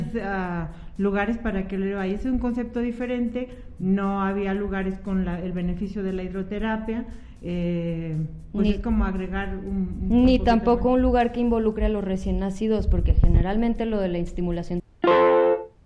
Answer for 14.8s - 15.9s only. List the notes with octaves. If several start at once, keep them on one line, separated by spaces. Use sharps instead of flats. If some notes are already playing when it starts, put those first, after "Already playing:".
F4 A4 C5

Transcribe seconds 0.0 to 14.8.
tienes ah, lugares para que lo vayas. Es un concepto diferente. No había lugares con la- el beneficio de la hidroterapia. Eh, pues Ni- es como agregar un... un Ni tampoco un lugar que involucre a los recién nacidos, porque generalmente lo de la estimulación